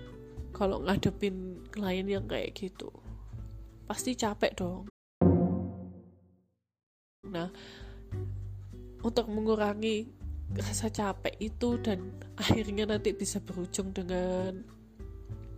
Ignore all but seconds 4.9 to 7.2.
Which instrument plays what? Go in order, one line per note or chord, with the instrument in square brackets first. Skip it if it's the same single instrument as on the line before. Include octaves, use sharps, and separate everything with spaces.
[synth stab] F#2 A#2 F3